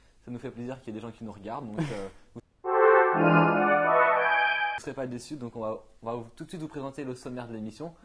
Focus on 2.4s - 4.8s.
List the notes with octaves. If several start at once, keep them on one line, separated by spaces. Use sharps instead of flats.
F#4 G4 A4 C5
E3 G#3 D4 F4 F6 D#7
D5 F#5
B4 D#5 E5 A5 C#6
G#5 G6 D7